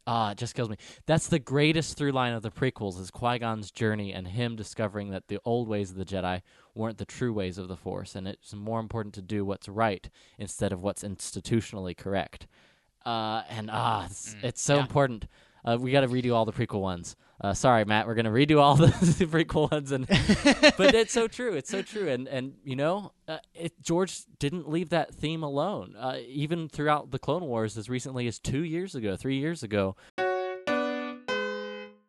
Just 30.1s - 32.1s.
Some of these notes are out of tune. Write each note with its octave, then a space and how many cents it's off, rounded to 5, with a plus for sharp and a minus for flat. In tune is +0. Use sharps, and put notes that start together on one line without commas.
F#4 +0 C#5 +0
B3 +0 D4 -15 B4 +0
G#3 +5 B4 +40